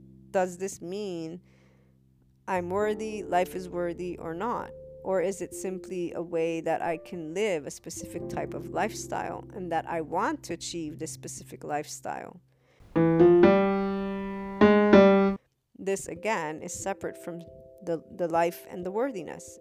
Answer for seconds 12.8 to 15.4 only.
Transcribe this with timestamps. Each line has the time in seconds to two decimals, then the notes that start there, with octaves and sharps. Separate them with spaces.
12.96 E3
13.19 F3
13.43 G3
14.61 G#3
14.93 G3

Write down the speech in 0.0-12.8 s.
does this mean I'm worthy, life is worthy, or not? Or is it simply a way that I can live a specific type of lifestyle and that I want to achieve this specific lifestyle?